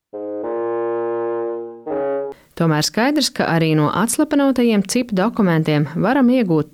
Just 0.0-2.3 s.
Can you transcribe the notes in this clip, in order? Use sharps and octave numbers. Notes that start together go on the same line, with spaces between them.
G#2
A#2
D#3
C#3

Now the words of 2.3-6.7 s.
Tomēr skaidrs, ka arī no atslapenotajiem cipu dokumentiem varam iegūt